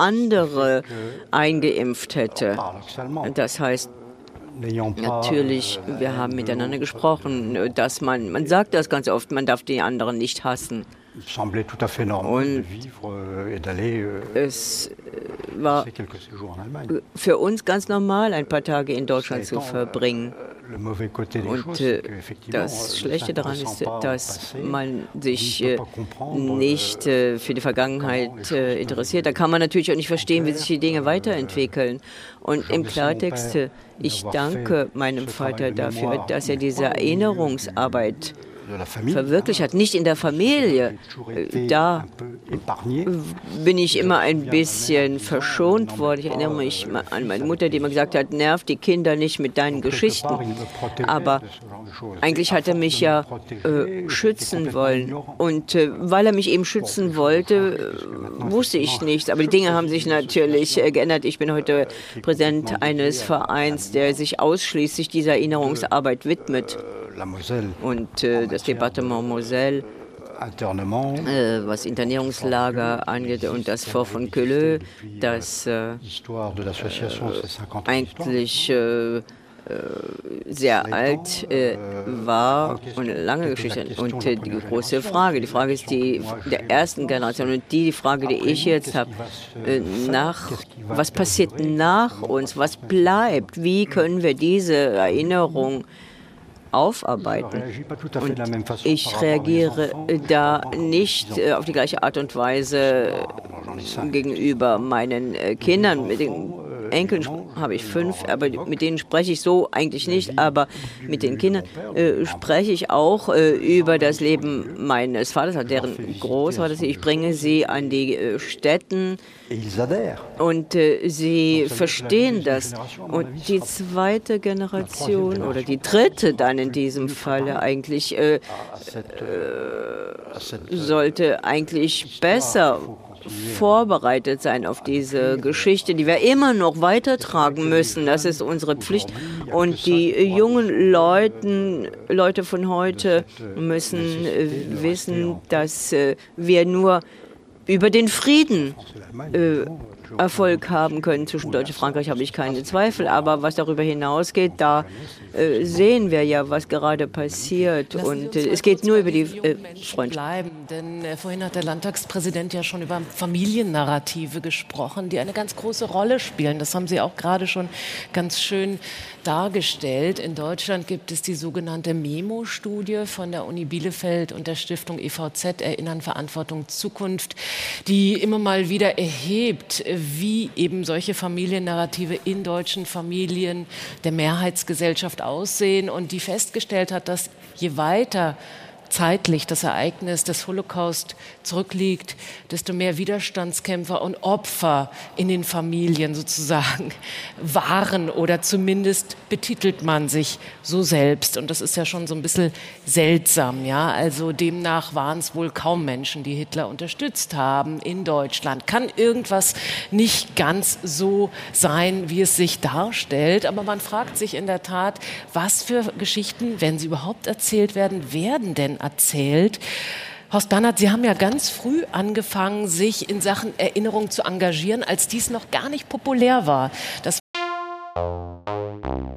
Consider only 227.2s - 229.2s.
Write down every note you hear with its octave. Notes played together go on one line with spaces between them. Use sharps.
F4
F2
G#2
C2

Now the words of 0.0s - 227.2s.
andere eingeimpft hätte. Das heißt, Natürlich, wir haben miteinander gesprochen, dass man, man sagt das ganz oft, man darf die anderen nicht hassen. Und euh, euh, es äh, war für uns ganz normal, ein paar Tage in Deutschland zu verbringen. Und äh, das Schlechte daran ist, dass man sich äh, nicht für die Vergangenheit interessiert. Da kann man natürlich auch nicht verstehen, wie sich die Dinge weiterentwickeln. Und im Klartext, ich danke meinem Vater dafür, dass er diese Erinnerungsarbeit verwirklicht hat, nicht in der Familie. Da bin ich immer ein bisschen verschont worden. Ich erinnere mich an meine Mutter, die immer gesagt hat, nerv die Kinder nicht mit deinen Geschichten. Aber eigentlich hat er mich ja äh, schützen wollen. Und äh, weil er mich eben schützen wollte, äh, wusste ich nichts. Aber die Dinge haben sich natürlich äh, geändert. Ich bin heute Präsident eines Vereins, der sich ausschließlich dieser Erinnerungsarbeit widmet. Und äh, das Departement Moselle äh, was Internierungslager angeht und das Fort von Queuleux, das äh, eigentlich äh, äh, sehr alt äh, war und eine lange Geschichte. Und äh, die große Frage, die Frage ist die der ersten Generation und die, die Frage, die ich jetzt habe, nach was passiert nach uns, was bleibt, wie können wir diese Erinnerung aufarbeiten. Und ich reagiere da nicht äh, auf die gleiche Art und Weise gegenüber meinen äh, Kindern. Mit den Enkeln habe ich fünf, aber mit denen spreche ich so eigentlich nicht. Aber mit den Kindern äh, spreche ich auch über das Leben meines Vaters, deren Großvater. Ich bringe sie an die äh, Städten und sie verstehen das. Und die zweite Generation oder die dritte dann in diesem Falle eigentlich äh, äh, sollte eigentlich besser vorbereitet sein auf diese Geschichte, die wir immer noch weitertragen müssen. Das ist unsere Pflicht. Und die jungen Leuten, Leute von heute müssen äh, wissen, dass äh, wir nur über den Frieden äh, Erfolg haben können. Zwischen Deutschland und Frankreich habe ich keine Zweifel. Aber was darüber hinausgeht, da äh, sehen wir ja, was gerade passiert. und äh, es geht nur über die äh, Freundschaft. Bleiben, denn äh, vorhin hat der Landtagspräsident ja schon über Familiennarrative gesprochen, die eine ganz große Rolle spielen. Das haben Sie auch gerade schon ganz schön dargestellt. In Deutschland gibt es die sogenannte Memo-Studie von der Uni Bielefeld und der Stiftung EVZ Erinnern, Verantwortung, Zukunft, die immer mal wieder erhebt, wie eben solche Familiennarrative in deutschen Familien der Mehrheitsgesellschaft aussehen und die festgestellt hat, dass je weiter zeitlich das Ereignis des Holocaust zurückliegt, desto mehr Widerstandskämpfer und Opfer in den Familien sozusagen waren oder zumindest betitelt man sich so selbst. Und das ist ja schon so ein bisschen seltsam, ja. Also demnach waren es wohl kaum Menschen, die Hitler unterstützt haben in Deutschland. Kann irgendwas nicht ganz so sein, wie es sich darstellt. Aber man fragt sich in der Tat, was für Geschichten, wenn sie überhaupt erzählt werden, werden denn erzählt, Horst Bernhard, Sie haben ja ganz früh angefangen, sich in Sachen Erinnerung zu engagieren, als dies noch gar nicht populär war. Das